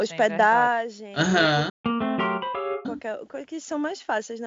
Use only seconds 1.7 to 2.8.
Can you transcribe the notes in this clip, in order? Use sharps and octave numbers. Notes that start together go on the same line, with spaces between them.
A#3
A3 C4
F#3 A3 G4 A#4 C6
C5 B5
G4 G#4 C#5 F5 E6